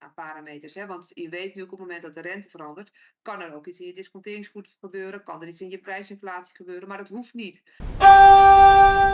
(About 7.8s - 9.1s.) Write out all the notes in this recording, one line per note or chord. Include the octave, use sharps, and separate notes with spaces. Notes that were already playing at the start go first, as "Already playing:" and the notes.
G4